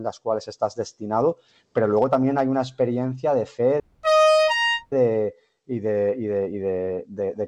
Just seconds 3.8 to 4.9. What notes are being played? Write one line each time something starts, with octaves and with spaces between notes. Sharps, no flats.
D#5
A#5